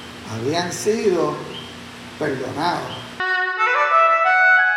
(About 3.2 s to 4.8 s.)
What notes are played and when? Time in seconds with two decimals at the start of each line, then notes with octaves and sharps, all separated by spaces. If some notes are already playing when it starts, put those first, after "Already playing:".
Already playing: F#4
3.58 A4
3.67 B4
3.75 D5
3.91 E5
4.08 E5
4.25 F#5
4.58 G#5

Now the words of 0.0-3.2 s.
habían sido perdonados,